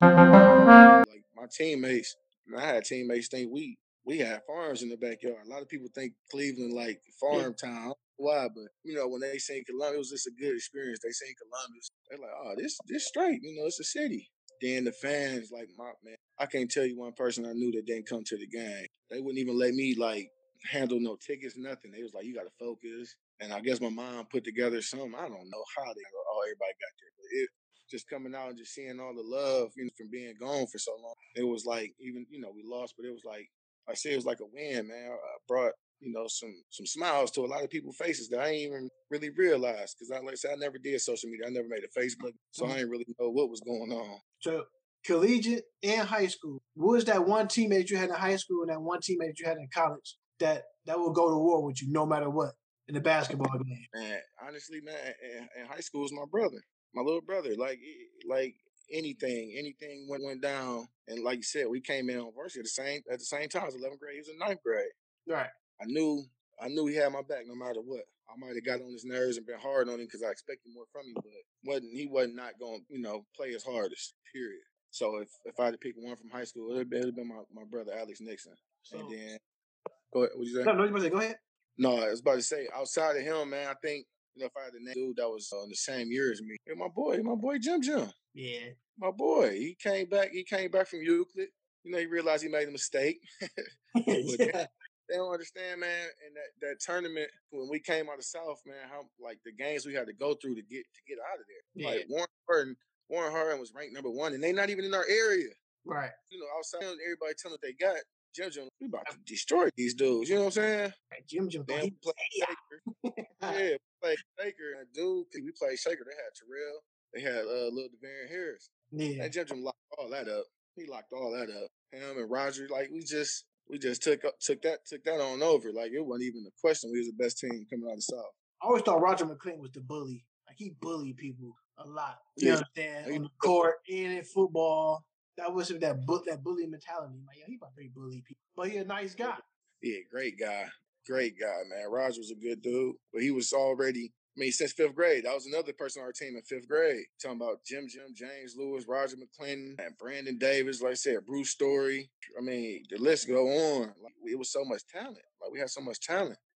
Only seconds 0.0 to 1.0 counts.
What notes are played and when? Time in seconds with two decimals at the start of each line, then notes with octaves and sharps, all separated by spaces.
0.02 F3 C4
0.17 F3 C4
0.33 G3 C4
0.65 A#3